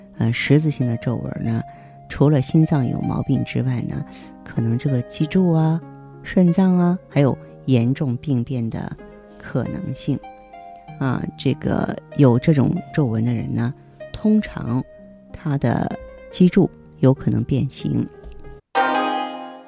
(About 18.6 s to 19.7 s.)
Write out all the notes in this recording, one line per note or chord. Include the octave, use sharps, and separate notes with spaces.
F3 C4 D#4 G4
G#4